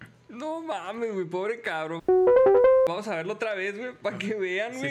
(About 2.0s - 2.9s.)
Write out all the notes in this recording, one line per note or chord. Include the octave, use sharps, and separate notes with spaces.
F#4
B4
C5
G4
B4
C5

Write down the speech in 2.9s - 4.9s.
Vamos a verlo otra vez, güey. Para que vean, güey.